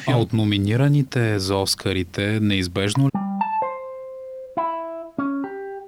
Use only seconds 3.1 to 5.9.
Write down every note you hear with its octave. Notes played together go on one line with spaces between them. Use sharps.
G3
A5
C5
E4
C#4
G4